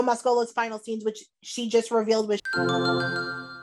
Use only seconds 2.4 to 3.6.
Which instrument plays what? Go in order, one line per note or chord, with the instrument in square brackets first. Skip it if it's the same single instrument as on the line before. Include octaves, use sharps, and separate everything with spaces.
[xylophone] G6
[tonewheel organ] C3 F3 C4 F4 A4 [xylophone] F6
[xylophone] D6
F6
G6
F6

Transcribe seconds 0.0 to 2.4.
Mascolo's final scenes, which she just revealed was